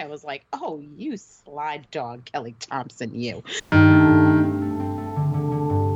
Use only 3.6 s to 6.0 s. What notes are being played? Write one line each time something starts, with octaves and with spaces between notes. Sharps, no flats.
G2 D#3
A3
G2
C4
C4
A3
C4
A3
D3
D3
D3
G2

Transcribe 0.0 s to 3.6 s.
I was like, oh, you slide dog, Kelly Thompson, you.